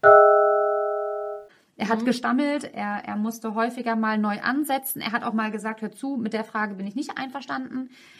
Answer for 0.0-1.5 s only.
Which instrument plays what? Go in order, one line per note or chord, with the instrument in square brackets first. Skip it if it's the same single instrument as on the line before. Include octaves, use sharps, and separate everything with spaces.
[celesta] G#4 D#5 E5 G5 E6 F#6